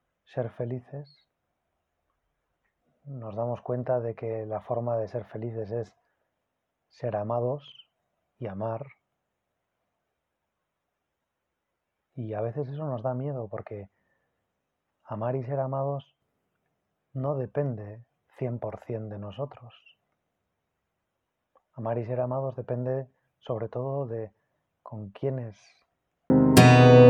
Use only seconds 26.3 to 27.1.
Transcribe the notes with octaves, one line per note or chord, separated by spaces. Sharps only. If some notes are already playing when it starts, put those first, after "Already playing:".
Already playing: E2 C3 D#3 G#3 C4
B2 B3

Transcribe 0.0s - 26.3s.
ser felices, nos damos cuenta de que la forma de ser felices es ser amados y amar Y a veces eso nos da miedo porque amar y ser amados no depende 100% de nosotros. Amar y ser amados depende sobre todo de con quiénes